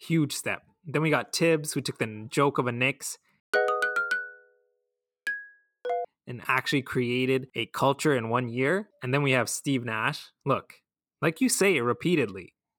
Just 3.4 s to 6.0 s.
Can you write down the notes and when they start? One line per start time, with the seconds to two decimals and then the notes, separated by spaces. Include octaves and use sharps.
3.54 G#4 B4 D#5 F#5 F#6
3.68 D#6
3.82 F#6
3.96 F6
4.11 F#6
5.27 G#6
5.85 B4 F5